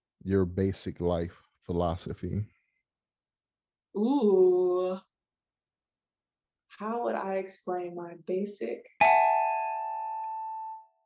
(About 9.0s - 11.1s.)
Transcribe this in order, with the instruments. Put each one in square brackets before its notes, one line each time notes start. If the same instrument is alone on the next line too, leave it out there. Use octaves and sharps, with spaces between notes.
[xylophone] E5 F#5 [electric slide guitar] G#5 [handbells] A5